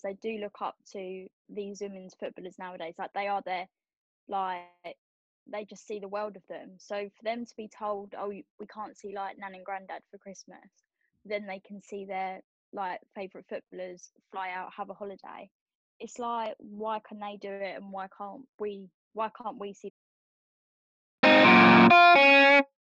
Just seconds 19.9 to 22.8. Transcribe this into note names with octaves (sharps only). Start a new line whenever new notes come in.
C4 D#4
F#2 A#2
F4
C#4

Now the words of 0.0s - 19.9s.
They do look up to these women's footballers nowadays. Like they are there, like they just see the world of them. So for them to be told, oh, we can't see like Nan and Grandad for Christmas, then they can see their like favorite footballers fly out have a holiday it's like why can they do it and why can't we why can't we see